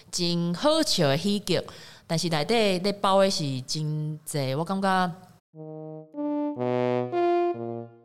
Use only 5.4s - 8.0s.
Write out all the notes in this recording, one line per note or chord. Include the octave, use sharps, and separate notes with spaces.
D#3
D4
B2
F4
A#2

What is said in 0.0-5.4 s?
真好笑的喜剧，但是内底咧包的是真济，我感觉。